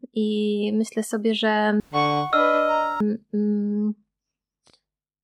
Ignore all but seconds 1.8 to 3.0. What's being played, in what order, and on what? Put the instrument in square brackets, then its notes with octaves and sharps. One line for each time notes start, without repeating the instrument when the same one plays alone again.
[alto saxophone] D3 [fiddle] F#5 C#6
[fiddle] D4 B4 [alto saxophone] D#5 [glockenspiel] E6 F6
[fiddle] A#5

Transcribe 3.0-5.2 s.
mm,